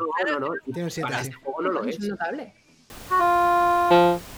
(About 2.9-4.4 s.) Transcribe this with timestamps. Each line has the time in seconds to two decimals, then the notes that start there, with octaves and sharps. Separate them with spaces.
3.11 F#4
3.19 F4
3.90 F3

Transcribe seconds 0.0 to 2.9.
No, no, no. Tiene un 7, Para este juego no lo Es es. notable.